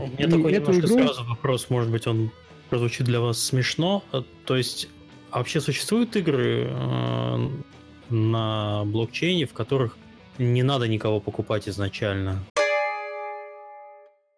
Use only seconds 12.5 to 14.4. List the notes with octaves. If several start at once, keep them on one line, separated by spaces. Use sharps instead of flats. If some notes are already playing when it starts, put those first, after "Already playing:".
G#4 D5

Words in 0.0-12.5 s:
У меня и такой немножко игру... сразу вопрос, может быть, он прозвучит для вас смешно. А, то есть, а вообще существуют игры э, на блокчейне, в которых не надо никого покупать изначально?